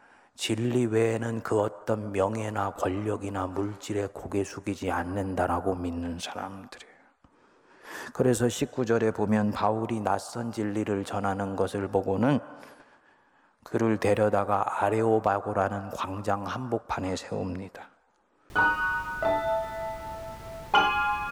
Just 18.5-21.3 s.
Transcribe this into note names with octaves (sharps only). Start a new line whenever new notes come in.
A#5 C#6 D#6 F#6
E5 A5
G#5 C6 D6 F6 D#7 F#7